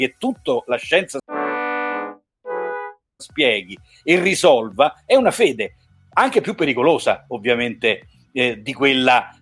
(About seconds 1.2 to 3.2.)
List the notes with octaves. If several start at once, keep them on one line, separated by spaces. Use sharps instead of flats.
F#2 D3 F#3 A3 B3 D4
G#2 G#3
A2 F#3 A3 G#4 B4